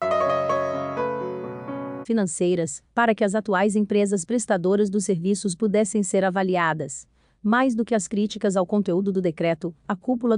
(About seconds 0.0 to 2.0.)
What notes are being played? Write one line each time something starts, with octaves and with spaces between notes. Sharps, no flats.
F#2 E5
D#5
C#5
C#3 D#5
F#2 C#5
C#3
A3 B4
F#3
B2
C#4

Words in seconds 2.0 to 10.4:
financeiras, para que as atuais empresas prestadoras dos serviços pudessem ser avaliadas. Mais do que as críticas ao conteúdo do decreto, a cúpula